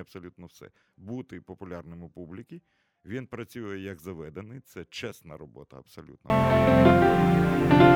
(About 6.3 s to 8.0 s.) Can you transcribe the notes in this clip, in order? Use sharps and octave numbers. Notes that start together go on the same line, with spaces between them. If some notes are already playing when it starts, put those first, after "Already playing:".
Already playing: F2 C3 G3 A3 C4
A3
C4
F2 D3 F3 F4
G4
C3 F3 C4 F4
D4
F4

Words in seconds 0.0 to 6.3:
абсолютно все. Бути популярним у публіки. Він працює як заведений. Це чесна робота, абсолютно.